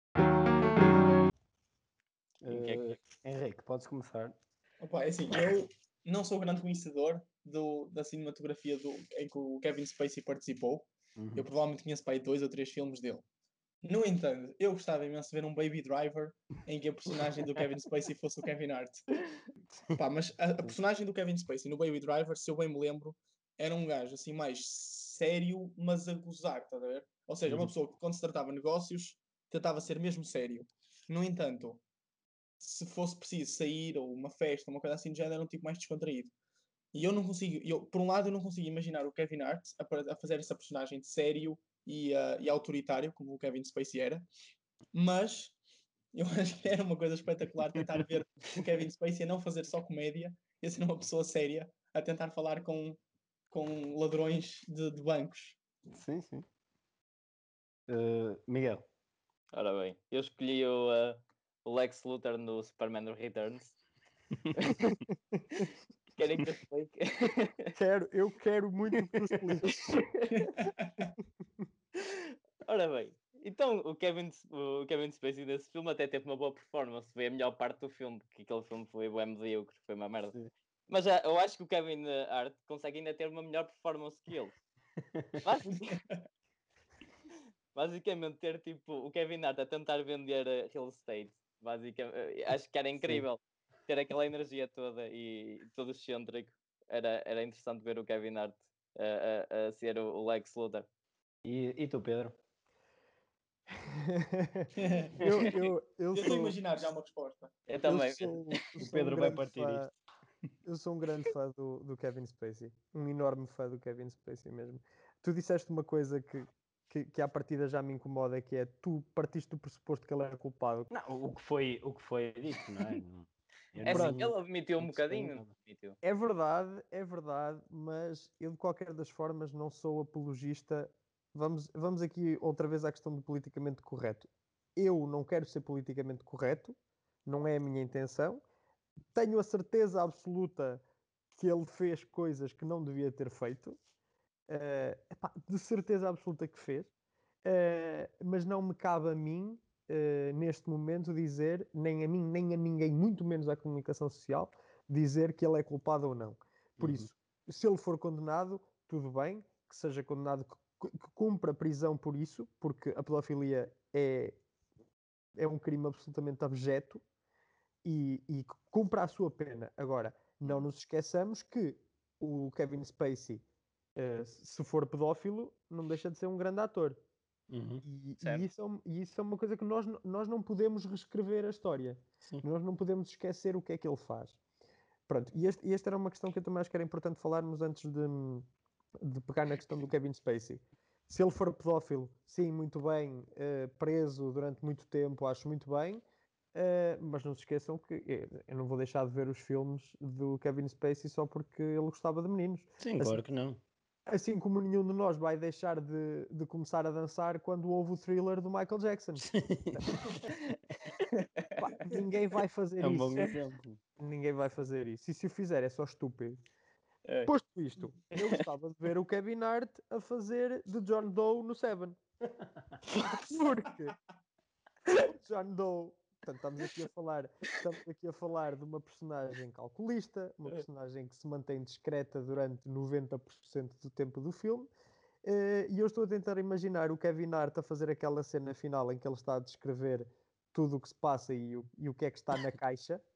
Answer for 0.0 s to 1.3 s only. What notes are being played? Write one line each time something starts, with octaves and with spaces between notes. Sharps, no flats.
D#2 D#3 F#3
A#3
A3
F#2 D#3 F#3 G#3
G3
C#4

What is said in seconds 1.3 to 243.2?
Uh, Henrique, podes começar. Opa, é assim, eu não sou grande conhecedor do, da cinematografia do, em que o Kevin Spacey participou. Uhum. Eu provavelmente conheço para aí dois ou três filmes dele. No entanto, eu gostava imenso de ver um Baby Driver em que a personagem do Kevin Spacey fosse o Kevin Hart. Pá, mas a, a, personagem do Kevin Spacey no Baby Driver, se eu bem me lembro, era um gajo assim mais sério, mas a gozar, está a ver? Ou seja, uma uhum. pessoa que quando se tratava de negócios tentava ser mesmo sério. No entanto, se fosse preciso sair ou uma festa, uma coisa assim de género, era um tipo mais descontraído. E eu não consigo, eu, por um lado, eu não consigo imaginar o Kevin Hart a, a fazer essa personagem de sério e, uh, e autoritário, como o Kevin Spacey era, mas eu acho que era uma coisa espetacular tentar ver o Kevin Spacey a não fazer só comédia e a ser uma pessoa séria a tentar falar com com ladrões de, de bancos. Sim, sim. Uh, Miguel. Ora bem, eu escolhi o, uh, o Lex Luthor no Superman Returns. Querem que eu explique? Quero, eu quero muito que tu expliques. Ora bem, então o Kevin, o Kevin Spacey nesse filme até teve uma boa performance, foi a melhor parte do filme, porque aquele filme foi bem medíocre, foi uma merda. Sim. Mas já, eu acho que o Kevin Hart consegue ainda ter uma melhor performance que ele. Basicamente, ter tipo o Kevin Hart a tentar vender real estate. Basicamente, acho que era incrível. ter aquela energia toda e todo excêntrico. Era, era interessante ver o Kevin Hart a, a, a ser o, Lex Luthor. E, e tu, Pedro? eu, eu, eu, eu estou a imaginar já uma resposta. Eu também. Sou, o Pedro um vai partir fã, isto. Eu sou um grande fã do, do Kevin Spacey. Um enorme fã do Kevin Spacey mesmo. Tu disseste uma coisa que, que, que à partida já me incomoda, que é tu partiste do pressuposto que ele era culpado. Não, o que foi, o que foi dito, não é? é assim, ele admitiu um bocadinho. É verdade, é verdade, mas eu de qualquer das formas não sou apologista. Vamos, vamos aqui outra vez à questão do politicamente correto. Eu não quero ser politicamente correto, não é a minha intenção. Tenho a certeza absoluta que ele fez coisas que não devia ter feito. Uh, epá, de certeza absoluta que fez, uh, mas não me cabe a mim, uh, neste momento, dizer, nem a mim, nem a ninguém, muito menos à comunicação social, dizer que ele é culpado ou não. Por uhum. isso, se ele for condenado, tudo bem, que seja condenado, que, que cumpra prisão por isso, porque a pedofilia é, é um crime absolutamente abjeto e, e cumpra a sua pena. Agora, não nos esqueçamos que o Kevin Spacey uh, se for pedófilo, não deixa de ser um grande ator. Uhum. E, e, isso é, e, isso é, uma coisa que nós, nós não podemos reescrever a história. Sim. Nós não podemos esquecer o que é que ele faz. Pronto, e este, esta era uma questão que eu também acho que era importante falarmos antes de, de pegar na questão do Kevin Spacey. Se ele for pedófilo, sim, muito bem, uh, preso durante muito tempo, acho muito bem, uh, mas não se esqueçam que eu não vou deixar de ver os filmes do Kevin Spacey só porque ele gostava de meninos. Sim, assim, claro que não. Assim como nenhum de nós vai deixar de, de começar a dançar quando houve o thriller do Michael Jackson. Pá, ninguém vai fazer é um isso. Bom exemplo. Ninguém vai fazer isso. E se o fizer é só estúpido. É. Posto isto, eu gostava de ver o Kevin Hart a fazer de John Doe no Seven. Porque John Doe Portanto, estamos aqui a falar, estamos aqui a falar de uma personagem calculista, uma personagem que se mantém discreta durante 90% do tempo do filme. Uh, e eu estou a tentar imaginar o Kevin Hart a fazer aquela cena final em que ele está a descrever tudo o que se passa e o, e o que é que está na caixa,